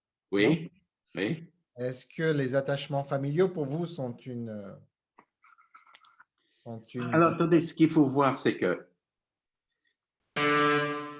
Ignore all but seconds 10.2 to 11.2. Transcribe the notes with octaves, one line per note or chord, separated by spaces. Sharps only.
D3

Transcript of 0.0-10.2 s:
Oui, oui. Est-ce que les attachements familiaux pour vous sont une... Euh, sont une... Alors, attendez, ce qu'il faut voir, c'est que